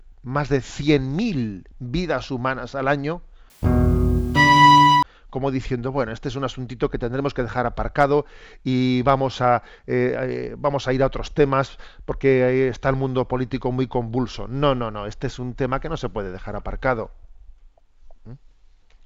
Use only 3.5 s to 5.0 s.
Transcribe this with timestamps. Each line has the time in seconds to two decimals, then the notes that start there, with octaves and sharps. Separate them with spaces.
3.63 G#1 E2 B2
4.36 D3 B5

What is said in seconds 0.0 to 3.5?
más de 100.000 vidas humanas al año